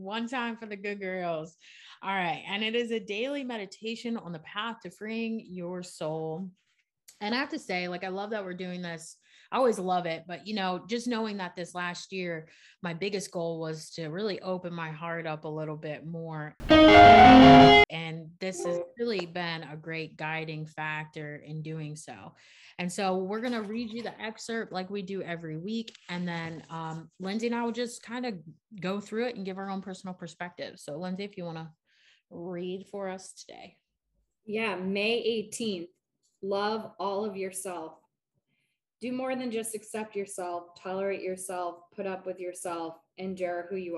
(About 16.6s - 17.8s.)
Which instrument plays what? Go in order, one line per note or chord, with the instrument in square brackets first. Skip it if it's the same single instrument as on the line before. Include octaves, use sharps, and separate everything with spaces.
[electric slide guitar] D#4 [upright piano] D#5
[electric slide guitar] G#4
[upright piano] F5
[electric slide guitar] A3
[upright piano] F#5
[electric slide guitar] C4
[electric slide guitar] G#4 [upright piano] F5
[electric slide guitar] G#4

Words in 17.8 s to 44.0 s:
And this has really been a great guiding factor in doing so. And so we're going to read you the excerpt like we do every week. And then um, Lindsay and I will just kind of go through it and give our own personal perspective. So, Lindsay, if you want to read for us today. Yeah, May 18th. Love all of yourself do more than just accept yourself, tolerate yourself, put up with yourself, endure who you